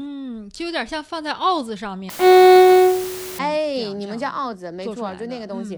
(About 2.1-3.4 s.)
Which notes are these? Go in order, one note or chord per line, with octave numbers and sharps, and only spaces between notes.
F#4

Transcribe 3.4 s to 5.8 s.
这哎，你们叫鏊子，没错，就那个东西。